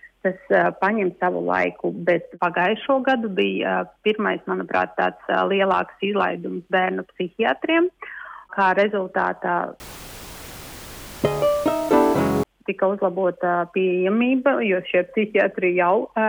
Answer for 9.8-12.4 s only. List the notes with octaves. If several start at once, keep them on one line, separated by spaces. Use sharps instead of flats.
D2 G#4 D#5
D5
D#4 E5
B3 D4 E4 G4 A4
F#2 C#3 E3 F#3 G#3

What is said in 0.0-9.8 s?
Tas uh, paņem savu laiku, bet pagājušo gadu bija uh, pirmais, manuprāt, tāds uh, lielāks izlaidums bērnu psihiatriem. Kā rezultātā